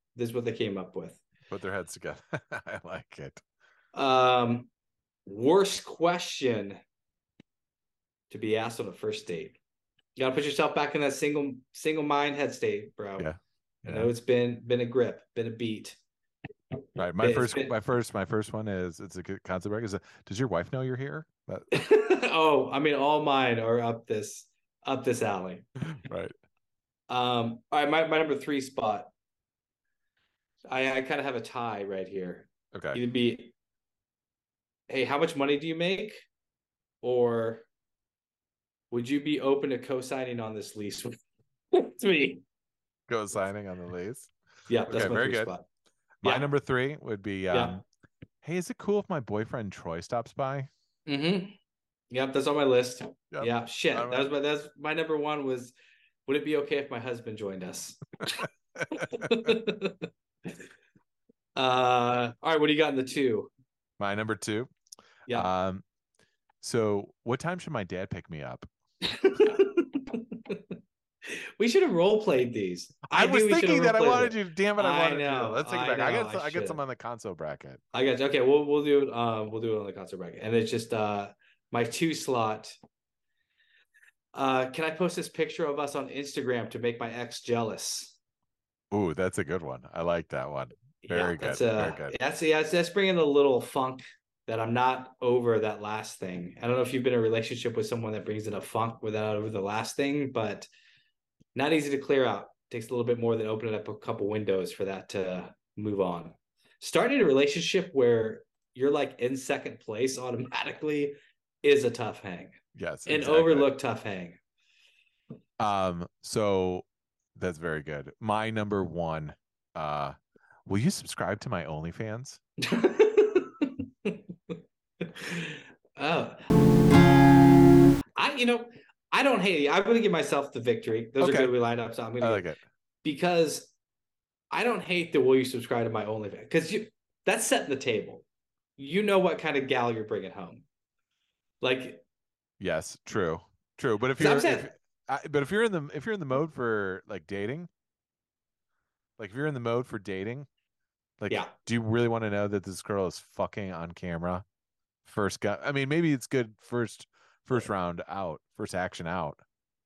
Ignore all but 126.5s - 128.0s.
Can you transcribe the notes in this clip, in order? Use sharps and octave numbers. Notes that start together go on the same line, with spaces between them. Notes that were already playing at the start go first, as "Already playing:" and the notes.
Already playing: E2 C#3 F3 A3 D4
C#3 F3 C#4 F4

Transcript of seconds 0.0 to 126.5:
This is what they came up with. Put their heads together. I like it. Um, worst question to be asked on a first date. You gotta put yourself back in that single single mind head state, bro. Yeah. I know it's been been a grip, been a beat. Right. My first, my first, my first one is it's a good concept. Break. Is a, does your wife know you're here? That, oh, I mean, all mine are up this up this alley. right. Um, all right, my, my number three spot. I, I kind of have a tie right here. Okay. Either be, hey, how much money do you make? Or would you be open to co-signing on this lease with me? Go signing on the lease. Yeah, that's Okay, my very good. spot. My Yeah. number three would be, um, Yeah. hey, is it cool if my boyfriend Troy stops by? Mm-hmm. Yep, that's on my list. Yep. Yeah, shit. All That was my that's my number one was would it be okay if my husband joined us? uh all right, what do you got in the two? My number two. Yeah. Um, so what time should my dad pick me up? we should have role played these. I, was we should thinking that I wanted you. Damn it! I I wanted know, you. Let's take it I back. I know, get I I get some on the console bracket. I got you. Okay, we'll we'll do it. Um, we'll do it on the console bracket, and it's just uh my two slot. Uh, can I post this picture of us on Instagram to make my ex jealous? Ooh, that's a good one. I like that one. Very good, That's, uh, very good. That's yeah. That's, that's bringing a little funk that I'm not over that last thing. I don't know if you've been in a relationship with someone that brings in a funk without over the last thing, but not easy to clear out. Takes a little bit more than opening up a couple windows for that to move on. Starting a relationship where you're like in second place automatically is a tough hang. Yes, An exactly. overlooked tough hang. Um, so that's very good. My number one. Uh, will you subscribe to my OnlyFans? oh,